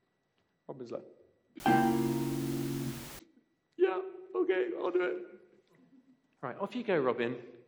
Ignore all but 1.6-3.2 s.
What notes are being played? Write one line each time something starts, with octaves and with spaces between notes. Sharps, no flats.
C#3 E3 A#3 E4 F4 G5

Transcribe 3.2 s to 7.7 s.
Yeah, okay, I'll do it. Right, off you go, Robin.